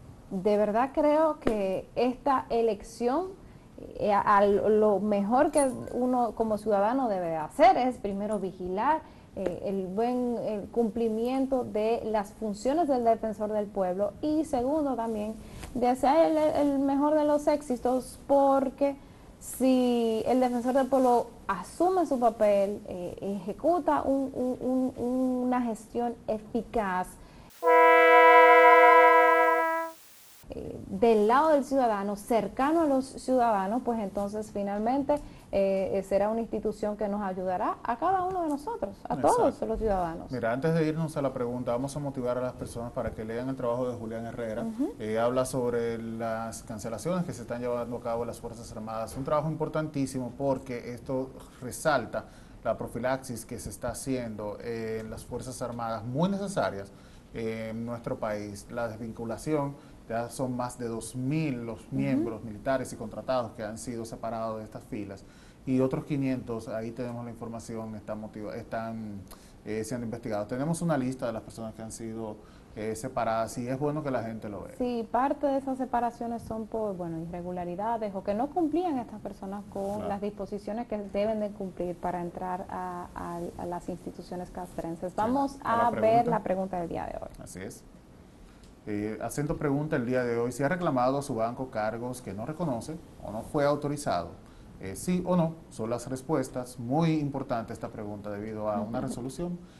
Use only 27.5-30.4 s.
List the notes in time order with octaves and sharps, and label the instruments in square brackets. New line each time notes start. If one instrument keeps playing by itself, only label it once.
[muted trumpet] E4 [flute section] B4 F5 B5